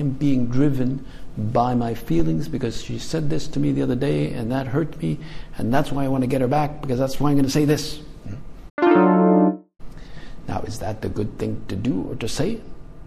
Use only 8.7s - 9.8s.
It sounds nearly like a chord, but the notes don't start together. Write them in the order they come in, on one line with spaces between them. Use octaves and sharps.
D4 F4 D#4 A4 F#3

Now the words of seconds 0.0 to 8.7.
am being driven by my feelings because she said this to me the other day and that hurt me, and that's why I want to get her back because that's why I'm going to say this.